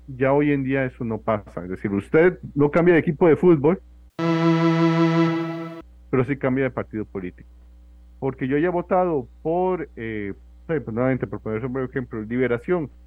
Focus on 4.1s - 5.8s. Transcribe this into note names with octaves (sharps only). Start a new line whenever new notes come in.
E3